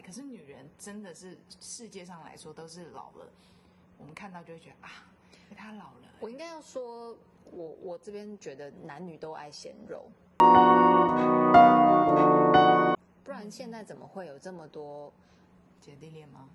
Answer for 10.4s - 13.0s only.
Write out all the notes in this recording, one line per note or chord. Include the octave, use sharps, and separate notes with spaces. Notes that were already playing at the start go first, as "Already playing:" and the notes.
Already playing: F3 B3 D4 F#4 A#5
F#5
D#3 F#3 B3 D#4 F#4
F5
D3 F3 B3 D#4 F#4
F#5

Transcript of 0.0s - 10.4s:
可是女人真的是世界上来说都是老了，我们看到就会觉得啊，他老了。我应该要说。我我这边觉得男女都爱鲜肉，